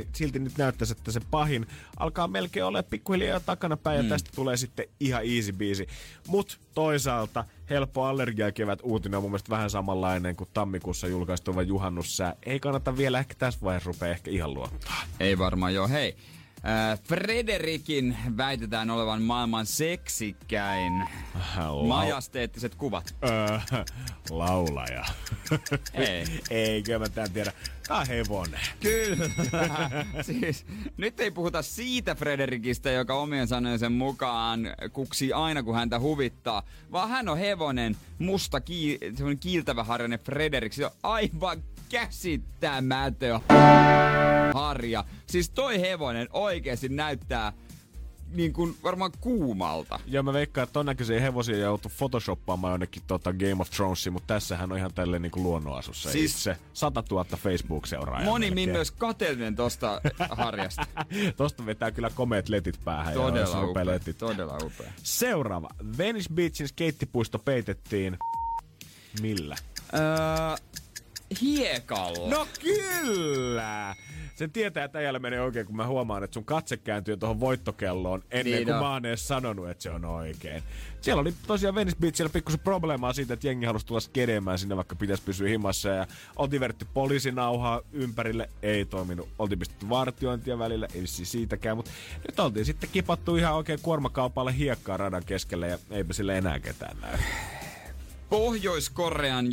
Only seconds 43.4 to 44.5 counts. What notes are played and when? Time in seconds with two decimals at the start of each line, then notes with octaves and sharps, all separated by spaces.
43.50 D3 A3 D4 F#4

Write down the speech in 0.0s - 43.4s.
niin silti nyt näyttäisi, että se pahin alkaa melkein olla pikkuhiljaa takana päin ja tästä tulee sitten ihan easy biisi. Mut toisaalta helppo allergiakevät uutinen on mun mielestä vähän samanlainen kuin tammikuussa julkaistuva juhannussää. Ei kannata vielä ehkä tässä vaiheessa rupea ehkä ihan luottaa. Ei varmaan joo. Hei, Äh, Frederikin väitetään olevan maailman seksikkäin. Lau- Majasteettiset kuvat. Öö, laulaja. Ei. Eikö mä tämän tiedä. Tää on hevonen. Kyllä. siis, nyt ei puhuta siitä Frederikistä, joka omien sanojensa mukaan kuksii aina, kun häntä huvittaa, vaan hän on hevonen, musta ki- kiiltävä harjainen Frederik. Se on aivan käsittämätön